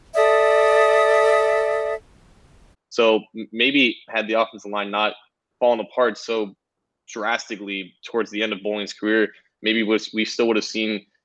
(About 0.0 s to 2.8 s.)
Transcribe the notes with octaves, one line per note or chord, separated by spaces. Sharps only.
A4 D5 E5 D#6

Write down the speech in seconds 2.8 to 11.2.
So maybe had the offensive line not fallen apart so drastically towards the end of Boling's career, maybe we still would have seen